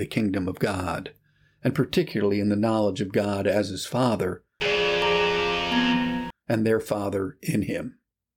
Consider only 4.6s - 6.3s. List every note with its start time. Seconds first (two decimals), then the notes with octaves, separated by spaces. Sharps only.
4.62 F2 G#4 D5
5.02 G#4 A#5 D6
5.71 B3 A#5 G#6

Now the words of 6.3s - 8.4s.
and their Father in him.